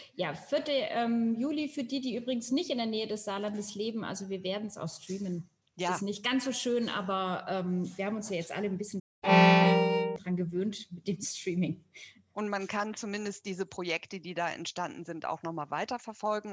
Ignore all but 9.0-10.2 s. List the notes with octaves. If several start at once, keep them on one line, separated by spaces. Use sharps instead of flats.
F3 G3 A3
A#4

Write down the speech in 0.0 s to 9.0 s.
Ja, 4. Ähm, Juli für die, die übrigens nicht in der Nähe des Saarlandes leben. Also wir werden es auch streamen. Ja. Ist nicht ganz so schön, aber ähm, wir haben uns ja jetzt alle ein bisschen